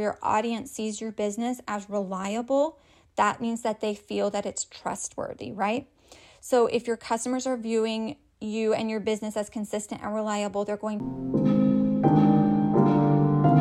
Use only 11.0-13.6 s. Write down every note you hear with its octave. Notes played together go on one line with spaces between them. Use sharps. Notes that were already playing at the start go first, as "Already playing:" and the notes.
Already playing: C3 F3 A#3
D#3 G#3 C4
D#3 G#3 D4 G5
D3 G3 A#3
C3 D#3 F5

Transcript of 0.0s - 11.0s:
your audience sees your business as reliable, that means that they feel that it's trustworthy, right? So if your customers are viewing you and your business as consistent and reliable, they're going